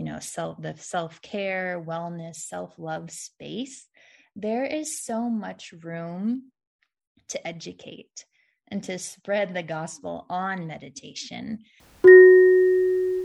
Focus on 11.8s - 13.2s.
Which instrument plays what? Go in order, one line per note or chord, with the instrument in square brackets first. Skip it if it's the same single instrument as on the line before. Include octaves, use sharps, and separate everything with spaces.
[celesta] F#4 A#6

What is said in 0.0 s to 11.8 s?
know self the self-care wellness self-love space there is so much room to educate and to spread the gospel on meditation